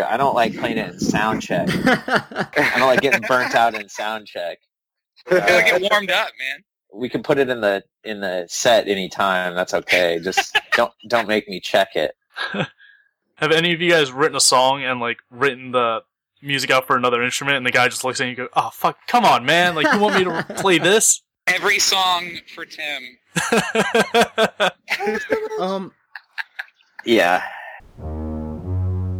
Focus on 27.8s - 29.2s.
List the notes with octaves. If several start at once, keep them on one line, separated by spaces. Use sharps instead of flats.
D#2
F#2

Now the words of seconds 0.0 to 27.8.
I don't like playing it in sound check. I don't like getting burnt out in sound check. I feel Uh, it warmed up, man. we can put it in the in the set anytime. That's okay. Just don't don't make me check it. Have any of you guys written a song and like written the music out for another instrument, and the guy just looks at you and you go, "Oh fuck, come on, man! Like you want me to play this?" Every song for Tim. um. Yeah.